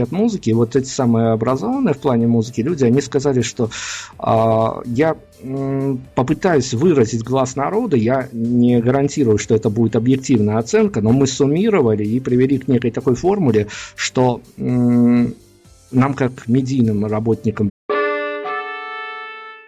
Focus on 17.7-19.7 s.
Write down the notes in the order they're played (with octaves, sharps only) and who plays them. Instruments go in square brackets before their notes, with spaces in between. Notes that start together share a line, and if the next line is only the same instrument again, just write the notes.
[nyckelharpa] D4 [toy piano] G#4 [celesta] D5
[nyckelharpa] A4 [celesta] F#5 D6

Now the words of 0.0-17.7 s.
от музыки. И вот эти самые образованные в плане музыки люди, они сказали, что а, я попытаюсь выразить глаз народа, я не гарантирую, что это будет объективная оценка, но мы суммировали и привели к некой такой формуле, что нам, как медийным работникам,